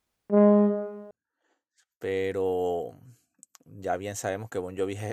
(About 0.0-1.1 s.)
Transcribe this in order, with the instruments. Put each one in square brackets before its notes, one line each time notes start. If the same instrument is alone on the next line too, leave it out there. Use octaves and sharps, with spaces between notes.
[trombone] G#3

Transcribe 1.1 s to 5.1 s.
pero ya bien sabemos que Bon Jovi